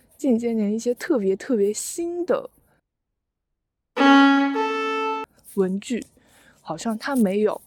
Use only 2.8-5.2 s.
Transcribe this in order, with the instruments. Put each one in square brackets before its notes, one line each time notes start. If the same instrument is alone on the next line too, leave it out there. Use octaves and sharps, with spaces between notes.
[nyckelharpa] C#4
A4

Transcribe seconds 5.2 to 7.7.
文具，好像它没有。